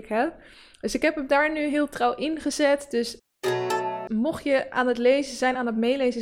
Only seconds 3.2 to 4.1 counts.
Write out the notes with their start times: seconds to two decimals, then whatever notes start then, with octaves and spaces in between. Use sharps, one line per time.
3.44 B2 F#3 A3 G#4
3.70 A4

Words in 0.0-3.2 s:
ik heb. Dus ik heb hem daar nu heel trouw ingezet. Dus